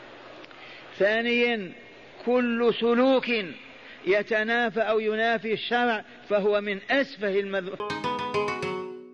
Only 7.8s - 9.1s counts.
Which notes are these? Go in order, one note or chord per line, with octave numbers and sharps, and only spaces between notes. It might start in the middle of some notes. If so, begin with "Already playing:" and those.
Already playing: G#3
D#4
B3
B3
G#3
F#4
F#3